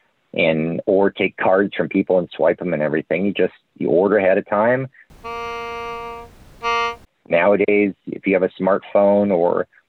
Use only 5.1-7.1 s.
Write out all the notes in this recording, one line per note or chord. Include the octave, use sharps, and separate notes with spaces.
A#3
A#3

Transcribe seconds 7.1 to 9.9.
Nowadays, if you have a smartphone or